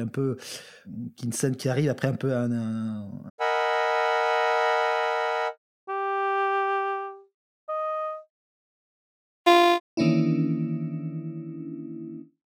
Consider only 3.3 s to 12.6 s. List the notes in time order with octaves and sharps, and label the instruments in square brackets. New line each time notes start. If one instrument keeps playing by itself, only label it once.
[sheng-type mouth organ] A#4 D#5 F#5 G#5 B5 E6
[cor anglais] G4
D#5
[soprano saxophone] F4
[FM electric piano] D#3 E3 A#3 C#4 D4 E4